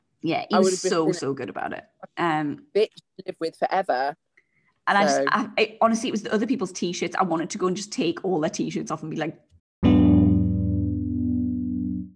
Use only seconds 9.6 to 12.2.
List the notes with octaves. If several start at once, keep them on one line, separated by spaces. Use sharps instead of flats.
E2 G#2 F#3 B3 D4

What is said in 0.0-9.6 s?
Yeah, he I was would have been so, so good about it. Um, Bitch to live with forever. and I just, I, I, honestly, it was the other people's t-shirts. I wanted to go and just take all their t-shirts off and be like,